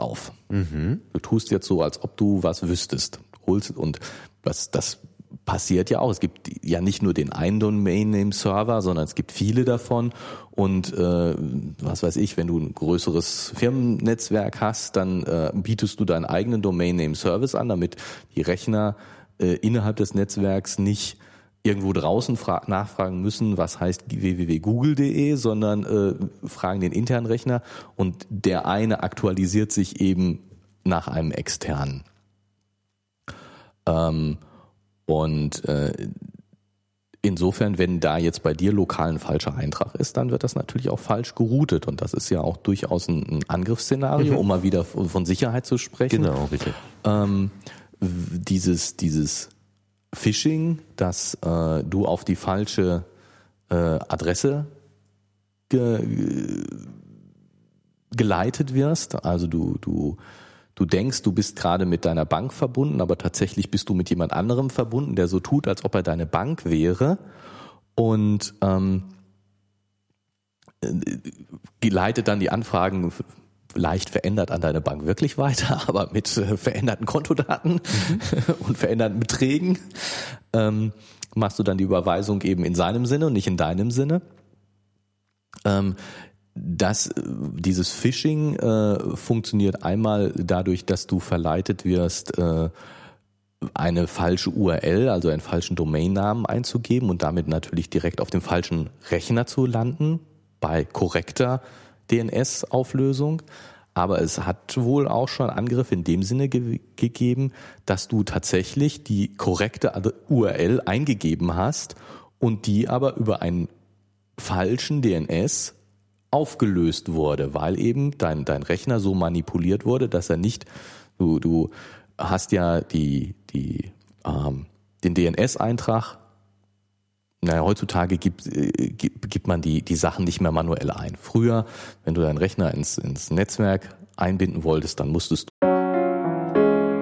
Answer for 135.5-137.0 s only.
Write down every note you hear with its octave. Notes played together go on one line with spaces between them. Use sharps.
F#3 C#4
F4
E3
G#3 C#4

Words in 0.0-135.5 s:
auf. Mhm. Du tust jetzt so, als ob du was wüsstest. Holst und was das passiert ja auch. Es gibt ja nicht nur den einen Domain Name Server, sondern es gibt viele davon. Und äh, was weiß ich, wenn du ein größeres Firmennetzwerk hast, dann äh, bietest du deinen eigenen Domain Name Service an, damit die Rechner äh, innerhalb des Netzwerks nicht irgendwo draußen nachfragen müssen, was heißt www.google.de, sondern äh, fragen den internen Rechner und der eine aktualisiert sich eben nach einem externen. Ähm, und äh, insofern, wenn da jetzt bei dir lokal ein falscher Eintrag ist, dann wird das natürlich auch falsch geroutet. Und das ist ja auch durchaus ein, ein Angriffsszenario, mhm. um mal wieder von Sicherheit zu sprechen. Genau, bitte. Ähm, dieses, dieses Phishing, dass äh, du auf die falsche äh, Adresse ge geleitet wirst. Also du, du, du denkst, du bist gerade mit deiner Bank verbunden, aber tatsächlich bist du mit jemand anderem verbunden, der so tut, als ob er deine Bank wäre. Und ähm, äh, geleitet dann die Anfragen leicht verändert an deine Bank wirklich weiter, aber mit äh, veränderten Kontodaten mhm. und veränderten Beträgen ähm, machst du dann die Überweisung eben in seinem Sinne und nicht in deinem Sinne. Ähm, das, äh, dieses Phishing äh, funktioniert einmal dadurch, dass du verleitet wirst, äh, eine falsche URL, also einen falschen Domainnamen einzugeben und damit natürlich direkt auf dem falschen Rechner zu landen bei korrekter DNS-Auflösung. Aber es hat wohl auch schon Angriffe in dem Sinne ge gegeben, dass du tatsächlich die korrekte URL eingegeben hast und die aber über einen falschen DNS aufgelöst wurde, weil eben dein, dein Rechner so manipuliert wurde, dass er nicht, du, du hast ja die, die, ähm, den DNS-Eintrag naja, heutzutage gibt, äh, gibt, gibt man die, die Sachen nicht mehr manuell ein. Früher, wenn du deinen Rechner ins, ins Netzwerk einbinden wolltest, dann musstest